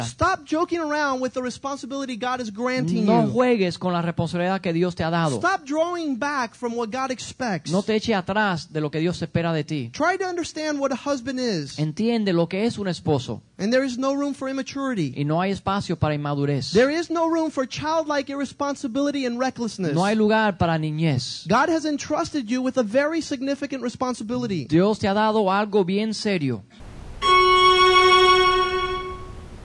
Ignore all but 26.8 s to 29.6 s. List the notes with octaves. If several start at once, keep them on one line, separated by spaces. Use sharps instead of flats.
F#4 C#6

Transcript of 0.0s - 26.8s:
Stop joking around with the responsibility God is granting No you. juegues con la responsabilidad que Dios te ha dado. Stop drawing back from what God expects. No te eche atrás de lo que Dios espera de ti. Try to understand what a husband is. Entiende lo que es un esposo And there is no room for immaturity. y no hay espacio para inmadurez. There is no room for childlike irresponsibility and recklessness. No hay lugar para niñez. God has entrusted you with a very significant responsibility. Dios te ha dado algo bien serio.